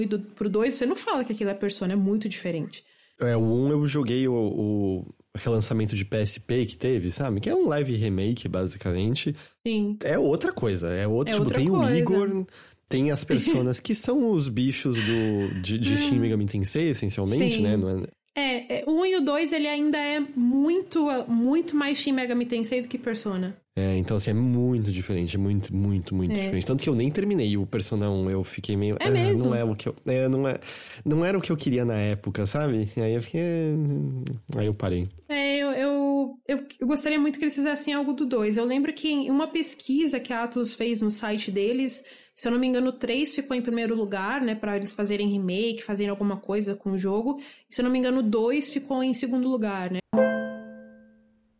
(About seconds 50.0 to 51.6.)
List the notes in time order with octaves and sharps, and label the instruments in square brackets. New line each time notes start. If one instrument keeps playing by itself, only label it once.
[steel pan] A3 C5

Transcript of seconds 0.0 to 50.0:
e do, pro 2, você não fala que aquilo é Persona, é muito diferente. É, o 1 eu joguei o, o relançamento de PSP que teve, sabe? Que é um live remake, basicamente. Sim. É outra coisa, é outro, é tipo, tem coisa. o Igor... Tem as personas que são os bichos do, de, de Shin Megami Tensei, essencialmente, Sim. né? Não é, é, é, o 1 e o 2 ele ainda é muito, muito mais Shin Megami Tensei do que Persona. É, então assim, é muito diferente, muito, muito, muito é. diferente. Tanto que eu nem terminei o Persona 1, eu fiquei meio. É ah, mesmo? Não é o que eu. É, não, é, não era o que eu queria na época, sabe? Aí eu fiquei. Aí eu parei. É, eu, eu, eu, eu gostaria muito que eles fizessem algo do 2. Eu lembro que em uma pesquisa que a Atlus fez no site deles se eu não me engano, o 3 ficou em primeiro lugar, né? Pra eles fazerem remake, fazerem alguma coisa com o jogo. E, se eu não me engano, o 2 ficou em segundo lugar, né?